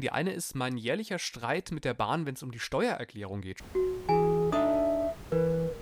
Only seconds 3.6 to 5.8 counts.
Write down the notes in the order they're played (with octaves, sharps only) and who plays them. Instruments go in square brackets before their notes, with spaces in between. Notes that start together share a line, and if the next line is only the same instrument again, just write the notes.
[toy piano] F#4
[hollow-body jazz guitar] E3 [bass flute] G#4 [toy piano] G#5
[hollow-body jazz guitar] D4 D#4 A4 [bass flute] E5 [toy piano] D#6
[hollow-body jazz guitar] E3 [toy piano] A#4 [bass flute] B4